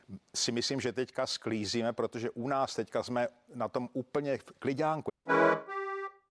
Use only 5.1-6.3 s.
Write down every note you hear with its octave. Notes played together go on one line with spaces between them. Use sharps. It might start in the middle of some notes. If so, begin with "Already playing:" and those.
D#3 E3 G#3 C#4 E4 B4
G4